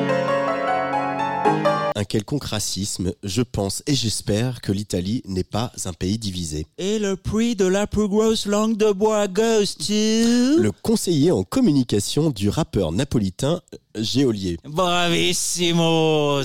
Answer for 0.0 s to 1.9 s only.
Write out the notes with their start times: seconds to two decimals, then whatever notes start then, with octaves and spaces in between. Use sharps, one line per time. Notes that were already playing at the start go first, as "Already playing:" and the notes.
Already playing: C#3 F#3 A3
0.09 C5
0.28 C#5
0.48 E5
0.67 F#5
0.93 G#5
1.19 A5
1.45 D#3 G#3 G#5
1.65 D5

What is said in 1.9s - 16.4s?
un quelconque racisme. Je pense et j'espère que l'Italie n'est pas un pays divisé. Et le prix de la plus grosse langue de bois goes to... Le conseiller en communication du rappeur napolitain Géolier. Bravissimo